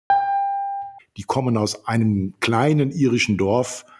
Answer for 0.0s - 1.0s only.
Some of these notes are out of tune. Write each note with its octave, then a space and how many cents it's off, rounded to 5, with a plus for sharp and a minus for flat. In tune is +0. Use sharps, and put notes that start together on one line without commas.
G5 +25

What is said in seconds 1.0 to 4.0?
die kommen aus einem kleinen irischen Dorf